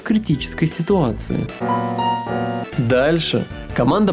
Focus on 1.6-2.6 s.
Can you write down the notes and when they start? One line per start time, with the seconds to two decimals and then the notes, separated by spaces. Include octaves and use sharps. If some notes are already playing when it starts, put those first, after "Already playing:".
Already playing: A#2 F#3 B3
1.69 B5
1.98 A#5
2.26 A#2 F#3 B3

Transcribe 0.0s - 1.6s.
в критической ситуации.